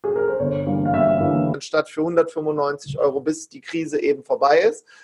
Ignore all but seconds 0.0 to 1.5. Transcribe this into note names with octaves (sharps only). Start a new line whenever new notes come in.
G#4
A#4
C5
G1 C#5
G2 E3 G3 A#3
F5
G1 E5
G2 E3 G3 A#3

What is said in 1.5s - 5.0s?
anstatt für 195 Euro, bis die Krise eben vorbei ist.